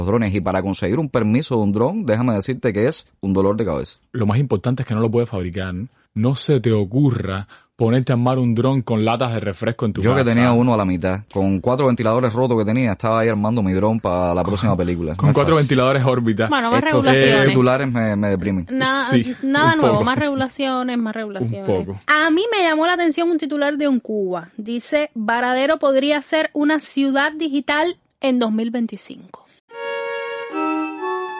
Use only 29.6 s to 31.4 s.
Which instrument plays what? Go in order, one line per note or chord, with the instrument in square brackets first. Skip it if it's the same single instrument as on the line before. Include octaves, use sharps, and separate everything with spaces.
[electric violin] A#4 C#5
[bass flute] D#4 [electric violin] G4 E6
[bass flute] F#4 [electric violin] A5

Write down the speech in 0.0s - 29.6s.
drones y para conseguir un permiso de un dron, déjame decirte que es un dolor de cabeza. lo más importante es que no lo puede fabricar no se te ocurra ponerte a armar un dron con latas de refresco en tu Yo casa. que tenía uno a la mitad, con cuatro ventiladores rotos que tenía, estaba ahí armando mi dron para la próxima película. Con No cuatro fácil. ventiladores órbita. Bueno, más Estos regulaciones. titulares me, me deprimen. Nada, Sí, nada un nuevo, poco. más regulaciones, más regulaciones. Un poco. A mí me llamó la atención un titular de un Cuba. Dice, Varadero podría ser una ciudad digital en 2025.